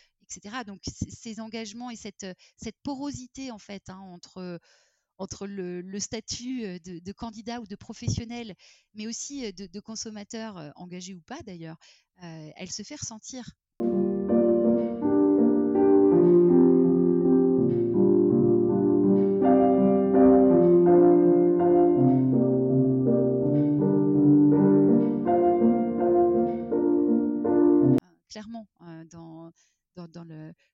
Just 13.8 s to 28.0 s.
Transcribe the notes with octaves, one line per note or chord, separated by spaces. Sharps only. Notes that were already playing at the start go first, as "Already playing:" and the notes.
Already playing: G3 A#3 F4 D5
G3
A#3 F4 D5
A#3
D4 G4
A#3
D4 G4
F3
C4 G4
F3
C4 G4
A#2
G3 D4 F4
A#2
G3 D4 F4
G3
C4 G4 D5 F5
G3
C4 G4 D5 F5
F3
D4 F4 C5 F5
F3
D4 F4 C5 F5
C3
A#3 G4 A#4 D5
C3
A#3 G4 A#4 D5
D3
G3 D4 A#4
D3
G3 D4 A#4
A#3
F4 C5 F5
A#3
F4 C5 F5
A#3
D4 F4 A#4
A#3
D4 F4 A#4
C3